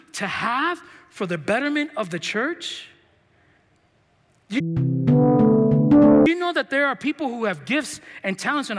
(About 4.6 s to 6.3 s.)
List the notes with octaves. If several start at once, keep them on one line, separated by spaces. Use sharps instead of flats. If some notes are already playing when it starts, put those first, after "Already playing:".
Already playing: E3
C3
D3 B3
A3
D3
D4
A3 C4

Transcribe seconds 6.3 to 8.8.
you know that there are people who have gifts and talents in